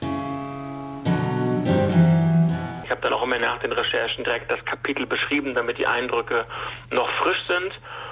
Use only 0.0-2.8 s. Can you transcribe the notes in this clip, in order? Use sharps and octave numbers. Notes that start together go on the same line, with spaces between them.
C#3 E4
B2 D3 F#3
G2 D#3 G3 C4 G4
E3 F#3
B2 E3 B3